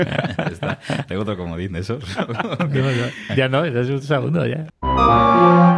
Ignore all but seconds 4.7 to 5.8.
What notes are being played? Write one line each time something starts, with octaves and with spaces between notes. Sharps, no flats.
C2 B5
A#3 D6 D#6
A#2 C#4
F3
G5